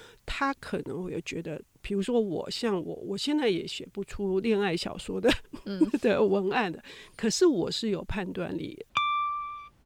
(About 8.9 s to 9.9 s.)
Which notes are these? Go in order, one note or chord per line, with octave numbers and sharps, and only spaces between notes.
D6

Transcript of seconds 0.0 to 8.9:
他可能会觉得，比如说我像我，我现在也写不出恋爱小说的、嗯、 的文案的，可是我是有判断力。